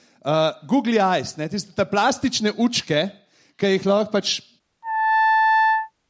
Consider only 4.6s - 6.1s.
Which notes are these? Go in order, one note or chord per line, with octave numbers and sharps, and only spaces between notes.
A5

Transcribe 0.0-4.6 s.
uh, Google Eyes, ne? tiste te plastične učke, ki jih lahko pač